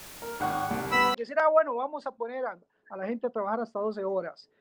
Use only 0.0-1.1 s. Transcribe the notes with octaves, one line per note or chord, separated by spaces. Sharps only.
A#4
G#1 F#5 C#6
C2
B3 B5 E6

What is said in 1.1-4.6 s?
Decir, ah, bueno, vamos a poner a, a la gente a trabajar hasta 12 horas,